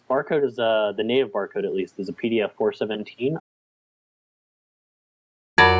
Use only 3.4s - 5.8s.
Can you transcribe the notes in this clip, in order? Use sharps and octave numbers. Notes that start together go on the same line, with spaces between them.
F2 F#3 A#4 D5 B5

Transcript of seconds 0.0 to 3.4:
barcode is uh, the native barcode at least is a PDF 417.